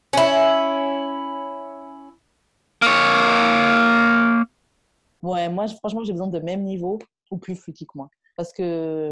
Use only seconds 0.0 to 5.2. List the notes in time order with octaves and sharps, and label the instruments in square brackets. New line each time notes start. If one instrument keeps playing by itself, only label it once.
[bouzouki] C#4 E4
[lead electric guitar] A#3 C#5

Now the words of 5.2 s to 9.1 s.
Ouais, moi, franchement, j'ai besoin de même niveau ou plus freaky que moi. Parce que.